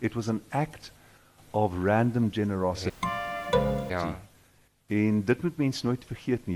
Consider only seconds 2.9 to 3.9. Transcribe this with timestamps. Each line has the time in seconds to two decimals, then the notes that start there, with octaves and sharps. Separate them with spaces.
3.03 D5 F5 C6
3.53 A#1 C#3 G#3 B4 C5 F5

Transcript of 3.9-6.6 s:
Ja. En dit moet mens nooit vergeet nie.